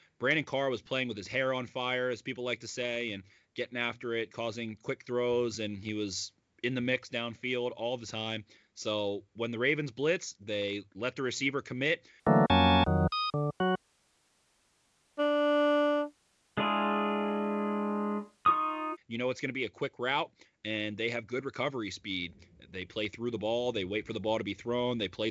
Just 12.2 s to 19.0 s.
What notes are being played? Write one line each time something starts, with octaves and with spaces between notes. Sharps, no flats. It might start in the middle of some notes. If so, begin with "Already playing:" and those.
D3 E3 F#3 A3 A#3
F2 F#3 A#3 C#4 G#5 A5
F2 D#3 F#3
D#6
D3
F#3 F#4
D4
G#3 D4 E4 F4 G#4
D#4 F4 C#6 D#6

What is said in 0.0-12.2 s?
Brandon Carr was playing with his hair on fire, as people like to say, and getting after it, causing quick throws, and he was in the mix downfield all the time. So when the Ravens blitz, they let the receiver commit.